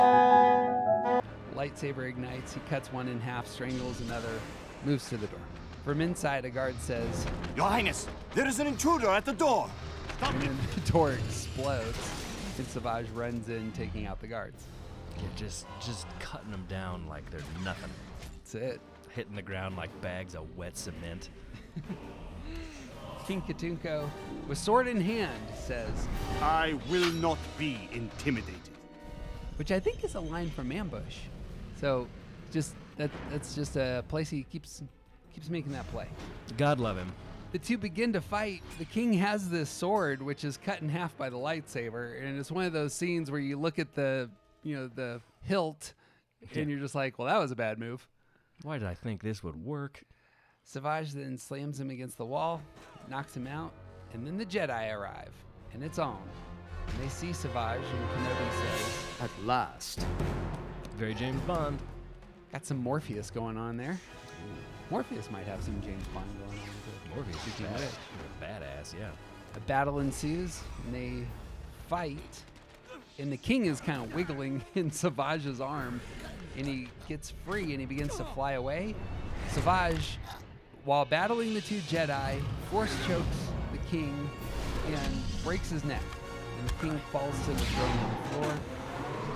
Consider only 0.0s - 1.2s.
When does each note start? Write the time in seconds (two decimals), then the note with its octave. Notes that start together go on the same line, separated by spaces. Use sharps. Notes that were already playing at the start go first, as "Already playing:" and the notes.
Already playing: B3 F#5 G#5
0.12 G#5
0.30 G#5
0.48 G#5
0.67 F#5
0.86 E5
1.05 B3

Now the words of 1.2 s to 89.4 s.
Lightsaber ignites. He cuts one in half, strangles another, moves to the door. From inside, a guard says, Your Highness, there is an intruder at the door. and then the door explodes, and Savage runs in, taking out the guards. Yeah, just just cutting them down like they're nothing. That's it. Hitting the ground like bags of wet cement. King Katuunko, with sword in hand, says, I will not be intimidated. which I think is a line from Ambush. So, just that that's just a place he keeps keeps making that play. God love him. The two begin to fight. The king has this sword, which is cut in half by the lightsaber, and it's one of those scenes where you look at the you know the hilt, Yeah. and you're just like, well, that was a bad move. Why did I think this would work? Savage then slams him against the wall, knocks him out, and then the Jedi arrive, and it's on. And they see Savage, and Kenobi says, At last. Very James Bond. Got some Morpheus going on there. Morpheus might have some James Bond going on. too. Morpheus is Speaking of badass, yeah. A battle ensues, and they fight. And the king is kind of wiggling in Savage's arm, and he gets free and he begins to fly away. Savage, while battling the two Jedi, force chokes the king and breaks his neck. And the king falls to the throne on the floor.